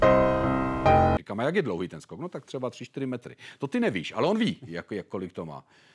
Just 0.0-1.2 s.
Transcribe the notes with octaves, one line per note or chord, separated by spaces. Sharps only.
C2 C5 D#5
C2
F1 D#5 G5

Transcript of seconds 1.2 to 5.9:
Říkám, a jak je dlouhý ten skok? No tak třeba 3-4 metry. To ty nevíš, ale on ví, jak, jak kolik to má.